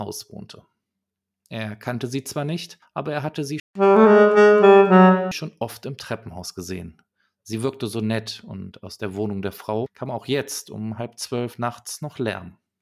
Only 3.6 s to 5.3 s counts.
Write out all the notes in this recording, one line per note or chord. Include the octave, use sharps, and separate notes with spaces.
G3
A3
G#3
G#3
G3
F#3